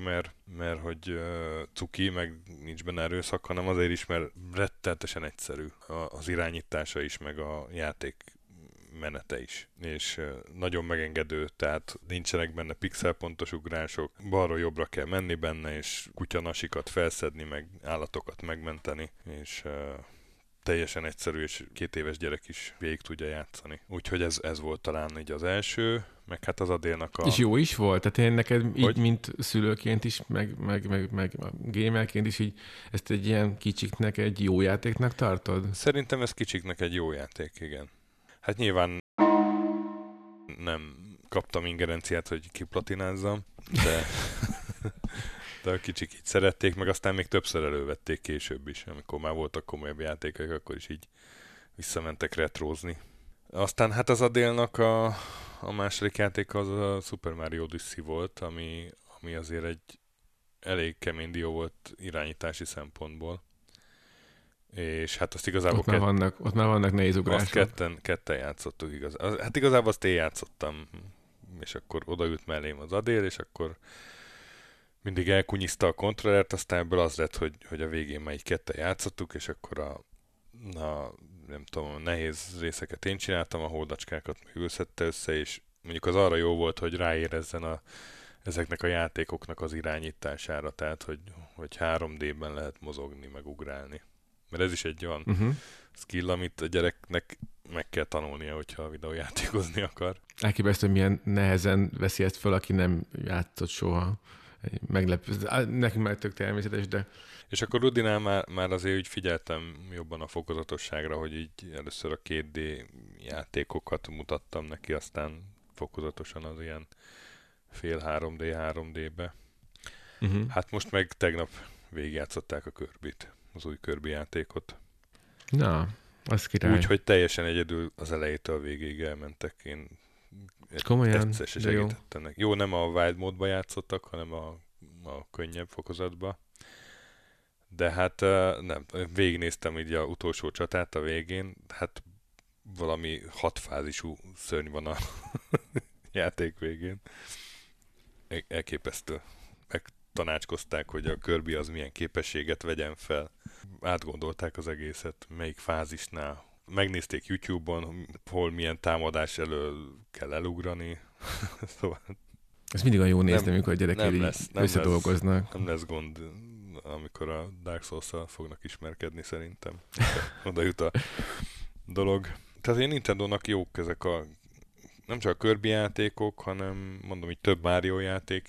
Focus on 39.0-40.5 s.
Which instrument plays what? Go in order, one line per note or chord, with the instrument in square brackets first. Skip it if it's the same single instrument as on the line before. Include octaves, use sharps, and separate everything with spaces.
[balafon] G#3 D#4 E4 D#5 F#5 C6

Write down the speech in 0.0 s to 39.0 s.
mert, mert hogy uh, cuki, meg nincs benne erőszak, hanem azért is, mert rettenetesen egyszerű az irányítása is, meg a játék menete is, és nagyon megengedő, tehát nincsenek benne pixelpontos ugrások, balról jobbra kell menni benne, és kutyanasikat felszedni, meg állatokat megmenteni, és teljesen egyszerű, és két éves gyerek is végig tudja játszani. Úgyhogy ez, ez volt talán így az első, meg hát az Adélnak a... És jó is volt? Tehát én neked hogy? így, mint szülőként is, meg, meg, meg, meg gamerként is így ezt egy ilyen kicsiknek egy jó játéknak tartod? Szerintem ez kicsiknek egy jó játék, igen. Hát nyilván